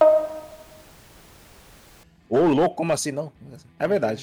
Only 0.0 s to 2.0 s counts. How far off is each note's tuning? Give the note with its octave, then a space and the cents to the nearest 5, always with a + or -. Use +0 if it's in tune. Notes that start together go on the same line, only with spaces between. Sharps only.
D#4 +0 D#5 +0